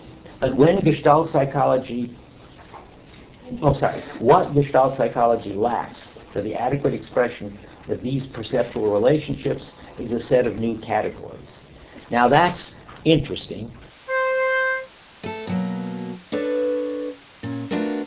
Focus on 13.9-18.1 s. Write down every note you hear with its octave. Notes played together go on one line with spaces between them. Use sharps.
C5
A3 A4
B2 F#3 A#3
D4 A4 B4 C#5
A#2 C#4
A3 B3 D4 F4 F#4 A#4